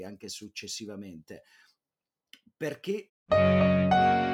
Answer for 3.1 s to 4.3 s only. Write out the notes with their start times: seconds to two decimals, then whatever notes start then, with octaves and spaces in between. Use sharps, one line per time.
3.32 F#2 C#3 F#3 C#4 D#5
3.61 D#5
3.91 C#3 A#3 F#4 F#5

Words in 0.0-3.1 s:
anche successivamente perché